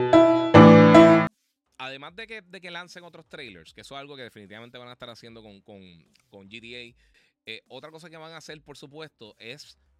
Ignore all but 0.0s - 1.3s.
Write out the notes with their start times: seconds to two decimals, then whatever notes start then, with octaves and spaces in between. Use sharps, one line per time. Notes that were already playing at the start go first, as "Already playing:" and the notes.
Already playing: B2
0.13 E4
0.54 A2 E3 D4
0.94 E4